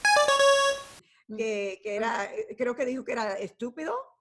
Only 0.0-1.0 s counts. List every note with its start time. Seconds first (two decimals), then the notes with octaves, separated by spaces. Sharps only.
0.05 G#5
0.16 D5
0.28 C#5
0.40 C#5